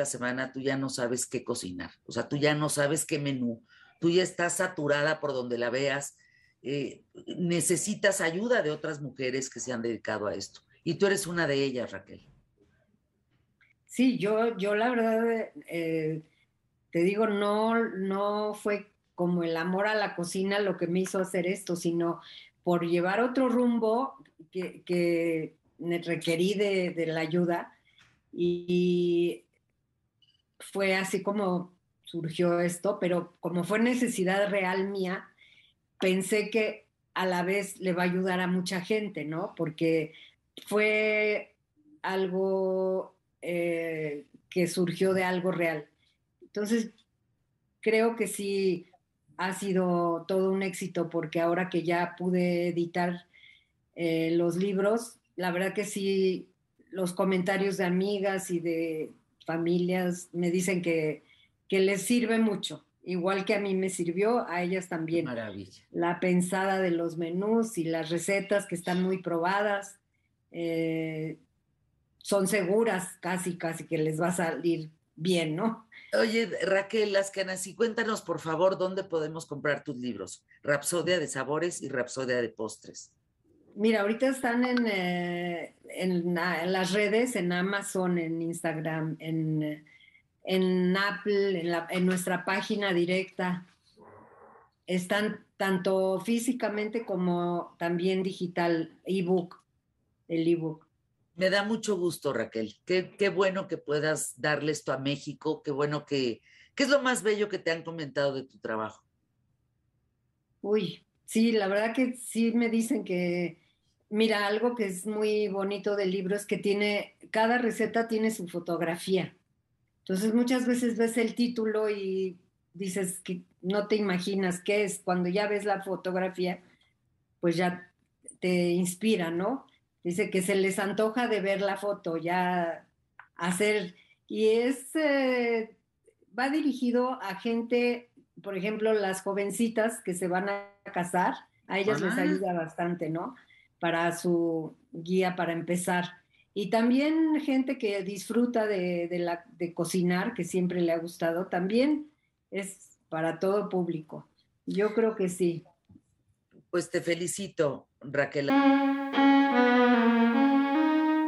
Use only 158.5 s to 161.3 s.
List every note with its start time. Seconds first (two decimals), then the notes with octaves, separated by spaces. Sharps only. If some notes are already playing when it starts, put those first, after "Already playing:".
Already playing: C#4
159.13 C#4
159.54 B3
159.94 A#3
160.36 C#4
160.75 D#4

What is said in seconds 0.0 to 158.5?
semana, tú ya no sabes qué cocinar, o sea, tú ya no sabes qué menú, tú ya estás saturada por donde la veas, eh, necesitas ayuda de otras mujeres que se han dedicado a esto. Y tú eres una de ellas, Raquel. Sí, yo, yo la verdad, eh, te digo, no, no fue como el amor a la cocina lo que me hizo hacer esto, sino por llevar otro rumbo que, que me requerí de, de la ayuda y fue así como surgió esto, pero como fue necesidad real mía, pensé que a la vez le va a ayudar a mucha gente, ¿no? Porque fue algo eh, que surgió de algo real. Entonces, creo que sí ha sido todo un éxito porque ahora que ya pude editar eh, los libros, la verdad que sí, los comentarios de amigas y de familias me dicen que, que les sirve mucho, igual que a mí me sirvió, a ellas también. Maravilla. La pensada de los menús y las recetas que están muy probadas. eh, son seguras, casi, casi que les va a salir bien, ¿no? Oye, Raquel Lascanas, cuéntanos por favor dónde podemos comprar tus libros. Rapsodia de Sabores y Rapsodia de Postres. Mira, ahorita están en, eh, en, la- en las redes, en Amazon, en Instagram, en, eh, en Apple, en, la- en nuestra página directa. Están tanto físicamente como también digital, ebook, el ebook. Me da mucho gusto, Raquel. Qué, qué bueno que puedas darle esto a México. Qué bueno que. ¿Qué es lo más bello que te han comentado de tu trabajo? Uy, sí, la verdad que sí me dicen que, mira, algo que es muy bonito del libro es que tiene, cada receta tiene su fotografía. Entonces muchas veces ves el título y dices que no te imaginas qué es. Cuando ya ves la fotografía, pues ya te inspira, ¿no? Dice que se les antoja de ver la foto, ya hacer, y es, eh, va dirigido a gente, por ejemplo, las jovencitas que se van a casar, a ellas les ayuda bastante, ¿no? Para su guía para empezar. Y también gente que disfruta de, de la, de cocinar, que siempre le ha gustado, también es para todo público. Yo creo que sí. Pues te felicito, Raquel